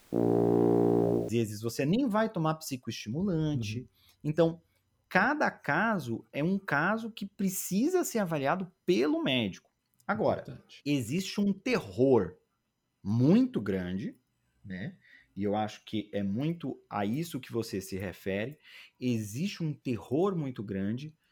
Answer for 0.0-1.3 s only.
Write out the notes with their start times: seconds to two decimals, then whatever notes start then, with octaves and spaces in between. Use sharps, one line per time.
0.13 A#1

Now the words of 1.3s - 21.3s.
vezes você nem vai tomar psicoestimulante. Uhum. Então, cada caso é um caso que precisa ser avaliado pelo médico. Agora, Importante. existe um terror muito grande, né? e eu acho que é muito a isso que você se refere, existe um terror muito grande